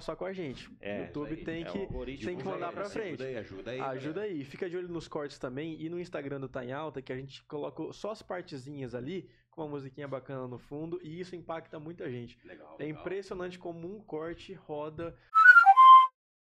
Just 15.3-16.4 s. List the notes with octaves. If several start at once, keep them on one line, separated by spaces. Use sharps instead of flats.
E6
F#6
F6
G5
C6